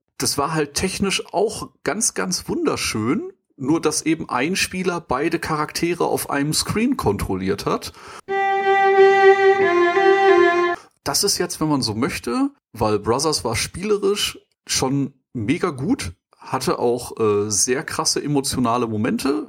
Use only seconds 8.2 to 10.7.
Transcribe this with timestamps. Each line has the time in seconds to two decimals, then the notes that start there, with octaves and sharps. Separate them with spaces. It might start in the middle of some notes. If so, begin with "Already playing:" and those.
8.30 G4
8.64 G4
8.96 G4
9.64 F4
9.96 G4
10.29 F4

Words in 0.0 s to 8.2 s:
das war halt technisch auch ganz, ganz wunderschön. Nur, dass eben ein Spieler beide Charaktere auf einem Screen kontrolliert hat.